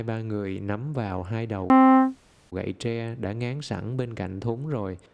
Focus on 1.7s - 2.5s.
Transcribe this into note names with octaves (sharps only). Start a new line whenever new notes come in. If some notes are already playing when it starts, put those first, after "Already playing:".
Already playing: C4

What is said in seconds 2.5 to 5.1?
gậy tre đã ngán sẵn bên cạnh thúng rồi,